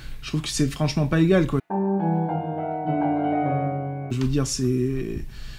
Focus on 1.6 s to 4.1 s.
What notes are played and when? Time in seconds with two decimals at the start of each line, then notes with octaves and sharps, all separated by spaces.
1.70 G3 G5 A5
1.99 E3 F#5 G#5
2.29 D#3 F5 G5
2.58 E5 F#5
2.87 D3 E5 F#5
3.01 F5 G5
3.17 F5
3.24 F#5
3.32 D#5 F5
3.45 C#3 C#5 D#5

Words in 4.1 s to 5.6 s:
Je veux dire, c'est.